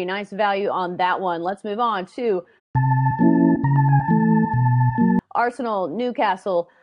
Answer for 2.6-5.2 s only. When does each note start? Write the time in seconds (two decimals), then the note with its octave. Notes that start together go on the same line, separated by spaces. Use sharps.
2.75 C3 A5
3.19 F3 A#3 C#4 E4
3.64 C#3 A#5
3.76 A5
3.89 G#5
4.00 A5
4.08 E3 A3
4.54 B2
4.98 F#3 A#3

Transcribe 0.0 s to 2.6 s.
Nice value on that one. Let's move on to